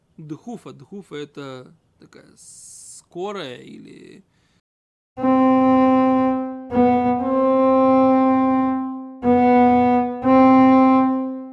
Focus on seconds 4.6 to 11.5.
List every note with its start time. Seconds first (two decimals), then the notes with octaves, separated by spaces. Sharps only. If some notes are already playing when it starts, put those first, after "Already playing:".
5.20 C4
6.71 B3
7.23 C4
9.24 B3
10.24 C4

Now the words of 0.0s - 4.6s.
дхуфа. Дхуфа это такая скорая или